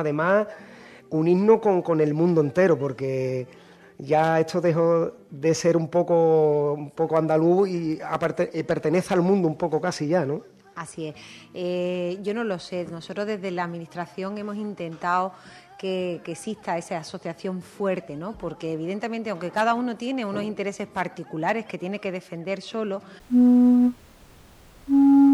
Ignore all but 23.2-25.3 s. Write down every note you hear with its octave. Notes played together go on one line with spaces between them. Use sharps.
B3
C#4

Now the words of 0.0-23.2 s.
Además un himno con, con el mundo entero, porque ya esto dejó de ser un poco, un poco andaluz y aparte, pertenece al mundo un poco casi ya, ¿no? Así es. Eh, yo no lo sé. Nosotros desde la Administración hemos intentado que, exista esa asociación fuerte, ¿no? Porque evidentemente, aunque cada uno tiene unos intereses particulares que tiene que defender solo,